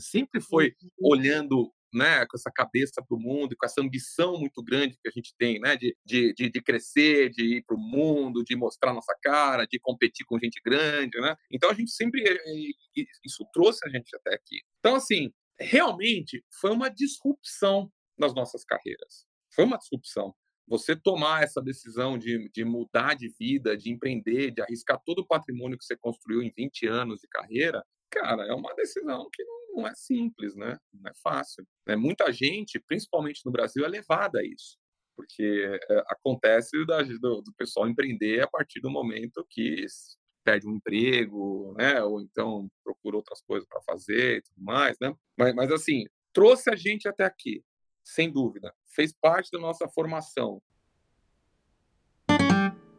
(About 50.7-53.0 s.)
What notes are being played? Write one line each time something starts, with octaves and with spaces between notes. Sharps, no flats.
D4
C#4
G3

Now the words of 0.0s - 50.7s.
Sempre foi uhum. olhando né, com essa cabeça para o mundo, com essa ambição muito grande que a gente tem, né, de, de, de, crescer, de ir para o mundo, de mostrar nossa cara, de competir com gente grande, né? Então a gente sempre eh, eh, isso trouxe a gente até aqui. Então assim, realmente foi uma disrupção nas nossas carreiras. Foi uma disrupção. Você tomar essa decisão de, de mudar de vida, de empreender, de arriscar todo o patrimônio que você construiu em 20 anos de carreira, cara, é uma decisão que não, não é simples, né? Não é fácil. Né? Muita gente, principalmente no Brasil, é levada a isso. Porque é, acontece do, do, pessoal empreender a partir do momento que perde um emprego, né? Ou então procura outras coisas para fazer e tudo mais, né? Mas, mas assim, trouxe a gente até aqui, sem dúvida. Fez parte da nossa formação.